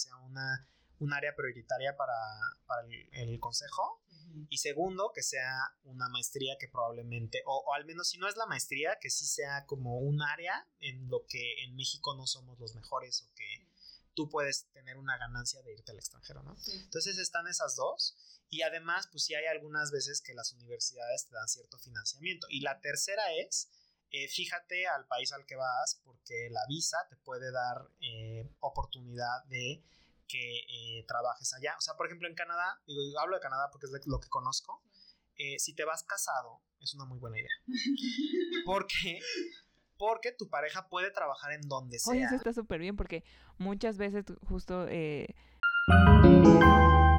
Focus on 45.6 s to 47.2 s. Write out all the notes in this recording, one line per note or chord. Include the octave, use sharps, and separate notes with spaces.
F6
F2 G3 F5 D#6 F#6
G1 D2 G2 G#3 B5 G6
F3 C#4 F4
E3 G#3 E4 G#4 B4
D#2 G5 C6 G6